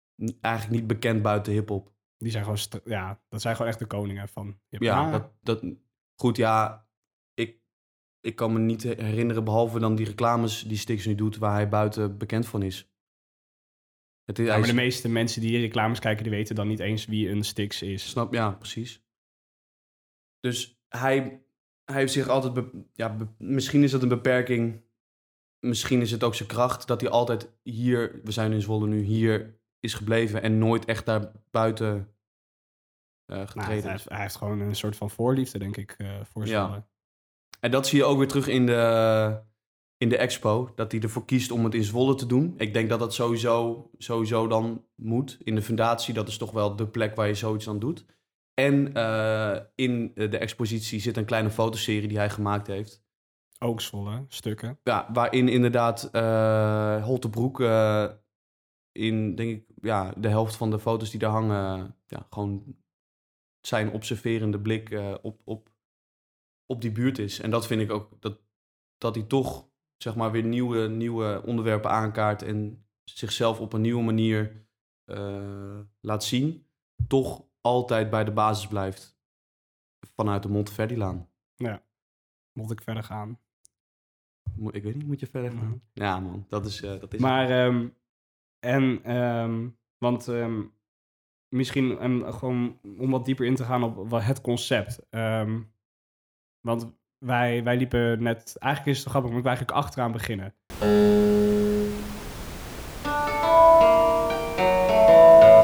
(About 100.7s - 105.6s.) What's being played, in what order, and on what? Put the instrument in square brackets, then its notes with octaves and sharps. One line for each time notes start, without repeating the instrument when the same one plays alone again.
[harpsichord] G#2
[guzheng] D4
A4
E4
A#3
G5
F#3
A3
E3
A2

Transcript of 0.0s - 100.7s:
eigenlijk niet bekend buiten hip-hop. Die zijn gewoon, ja, dat zijn gewoon echt de koningen van. Ja, dat, dat, goed, ja, ik, ik kan me niet herinneren, behalve dan die reclames die Sticks nu doet, waar hij buiten bekend van is. Het is, Ja, hij maar de meeste mensen die reclames kijken, die weten dan niet eens wie een Styx is. Snap, ja, precies. Dus hij, hij heeft zich altijd... be- ja, be- misschien is dat een beperking. Misschien is het ook zijn kracht dat hij altijd hier... We zijn in Zwolle nu, hier is gebleven en nooit echt daar buiten eh, Nou, getreden hij, heeft, hij heeft gewoon een soort van voorliefde, denk ik, eh voor Ja. Zwolle. En dat zie je ook weer terug in de, in de expo. Dat hij ervoor kiest om het in Zwolle te doen. Ik denk dat dat sowieso, sowieso dan moet. In de fundatie, dat is toch wel de plek waar je zoiets aan doet. En eh, in de expositie zit een kleine fotoserie die hij gemaakt heeft. Ook Zwolle, stukken. Ja, waarin inderdaad eh Holtebroek eh, in, denk ik, ja, de helft van de foto's die daar hangen... Ja, gewoon zijn observerende blik eh, op, op, op die buurt is. En dat vind ik ook, dat, dat hij toch zeg maar weer nieuwe, nieuwe onderwerpen aankaart... en zichzelf op een nieuwe manier eh, laat zien. Toch altijd bij de basis blijft vanuit de Monteverdi-laan. Moet ik verder gaan. Mo- Ik weet niet, moet je verder gaan? Mhm. Ja man, dat is, eh, dat is Maar, ehm, en, ehm, want ehm, misschien gewoon om wat dieper in te gaan op het concept. Want wij, wij liepen net, eigenlijk is het grappig, want wij eigenlijk achteraan beginnen.